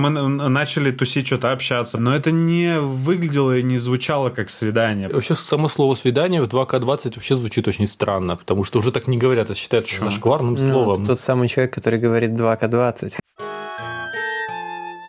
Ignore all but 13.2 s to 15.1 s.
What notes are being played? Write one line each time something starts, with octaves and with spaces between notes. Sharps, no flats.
D#3 G#3 F#4 E5 G#5 C#6
F2 A#2 C#6 G6
A#3 A4 A5 A#6
F3 G#5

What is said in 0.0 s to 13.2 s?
мы начали тусить, что-то общаться. Но это не выглядело и не звучало как свидание. Вообще само слово свидание в 2К20 вообще звучит очень странно, потому что уже так не говорят, это считается зашкварным Ну, словом. тот самый человек, который говорит 2К20.